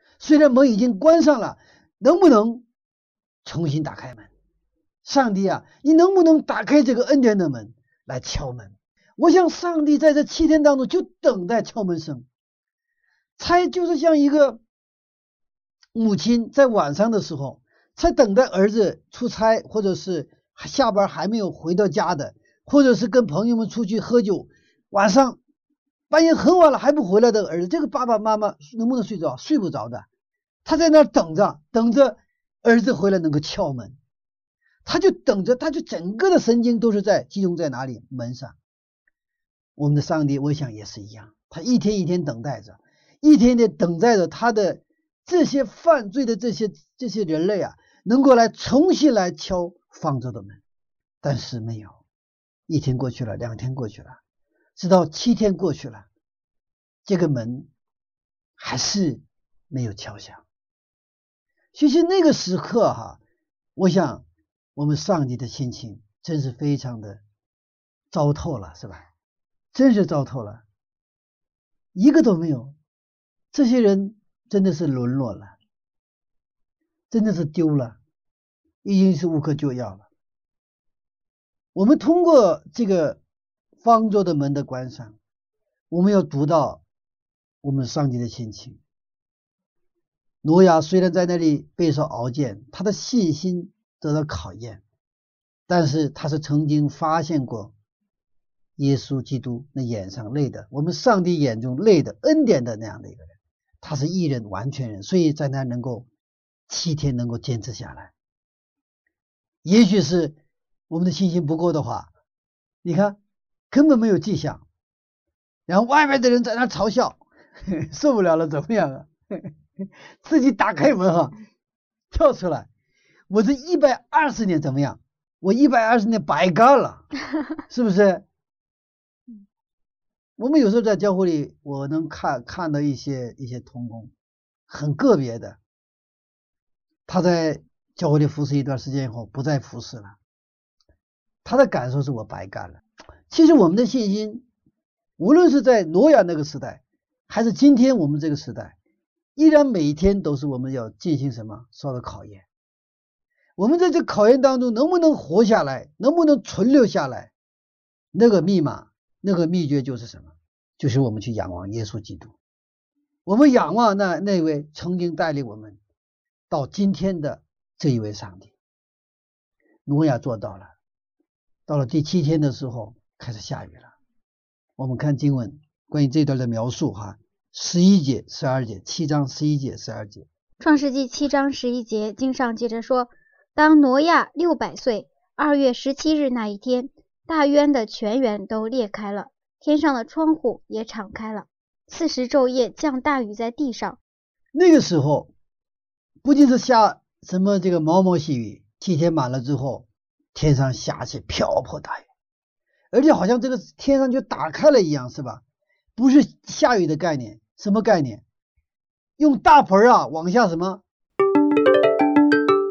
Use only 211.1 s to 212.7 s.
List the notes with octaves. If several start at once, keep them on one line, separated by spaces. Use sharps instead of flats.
G4
D4
D4
A4
G4 C5
D5
A4 E5
D4 G5
D4
A4 G6
G4 E6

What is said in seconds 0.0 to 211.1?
虽然门已经关上了，能不能重新打开门？上帝啊，你能不能打开这个恩典的门？来敲门，我想上帝在这七天当中就等待敲门声，才就是像一个母亲在晚上的时候，才等待儿子出差，或者是下班还没有回到家的，或者是跟朋友们出去喝酒，晚上半夜很晚了还不回来的儿子，这个爸爸妈妈能不能睡着？睡不着的，他在那等着，等着儿子回来能够敲门。他就等着，他就整个的神经都是在集中在哪里门上。我们的上帝，我想也是一样，他一天一天等待着，一天天等待着他的这些犯罪的这些这些人类啊，能够来重新来敲放着的门，但是没有。一天过去了，两天过去了，直到七天过去了，这个门还是没有敲响。其实那个时刻哈，我想我们上帝的心情真是非常的糟透了，是吧？真是糟透了，一个都没有。这些人真的是沦落了，真的是丢了，已经是无可救药了。我们通过这个方舟的门的关上，我们要读到我们上帝的心情。挪亚虽然在那里备受熬煎，他的信心得到考验，但是他是曾经发现过耶稣基督那眼上泪的，我们上帝眼中泪的恩典的那样的一个人，他是一人完全人，所以在那能够七天能够坚持下来。也许是我们的信心不够的话，你看根本没有迹象，然后外面的人在那嘲笑，受不了了，怎么样啊？自己打开门哈，跳出来，我这一百二十年怎么样？我一百二十年白干了，是不是？我们有时候在教会里，我能看看到一些一些童工，很个别的，他在教会里服侍一段时间以后不再服侍了，他的感受是我白干了。其实我们的信心，无论是在挪亚那个时代，还是今天我们这个时代。依然每一天都是我们要进行什么受到考验。我们在这考验当中能不能活下来，能不能存留下来？那个密码，那个秘诀就是什么？就是我们去仰望耶稣基督。我们仰望那那位曾经带领我们到今天的这一位上帝。挪亚做到了。到了第七天的时候，开始下雨了。我们看经文关于这段的描述哈。十一节、十二节，七章十一节、十二节。创世纪七章十一节，经上接着说：当挪亚六百岁，二月十七日那一天，大渊的泉源都裂开了，天上的窗户也敞开了，四十昼夜降大雨在地上。那个时候，不仅是下什么这个毛毛细雨，七天满了之后，天上下起瓢泼大雨，而且好像这个天上就打开了一样，是吧？不是下雨的概念。什么概念？用大盆啊往下什么